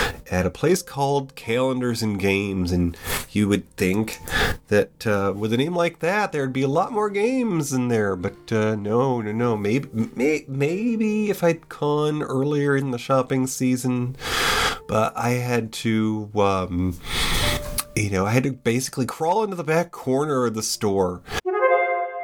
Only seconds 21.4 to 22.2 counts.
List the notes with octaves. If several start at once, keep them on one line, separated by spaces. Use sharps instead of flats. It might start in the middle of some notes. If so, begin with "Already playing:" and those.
F#4
G#4
C5
F5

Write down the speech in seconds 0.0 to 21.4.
at a place called Calendars and Games. And you would think that uh, with a name like that, there'd be a lot more games in there, but uh, no, no, no. Maybe, may, maybe if I'd gone earlier in the shopping season, but I had to. Um, you know, I had to basically crawl into the back corner of the store